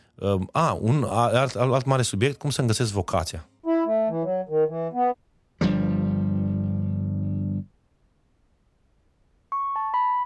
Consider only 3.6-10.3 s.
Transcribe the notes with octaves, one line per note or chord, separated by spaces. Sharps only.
E4
A3
E3
F#3
D#3
E3
B3
G1 G2 F3 G3
C#6
A5
B5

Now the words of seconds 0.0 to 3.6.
Ehm, a, un alt, alt mare subiect, cum să-mi găsesc vocația.